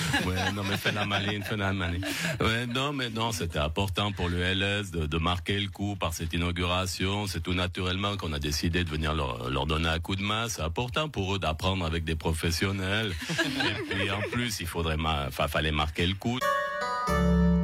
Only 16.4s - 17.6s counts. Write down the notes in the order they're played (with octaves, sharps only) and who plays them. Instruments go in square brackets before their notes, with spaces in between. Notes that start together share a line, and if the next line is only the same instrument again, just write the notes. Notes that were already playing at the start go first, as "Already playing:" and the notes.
[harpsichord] C#5 D5 [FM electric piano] F#6 A#6
[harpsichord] B3
[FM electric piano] C#2 F3 A#5 [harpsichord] A4 D5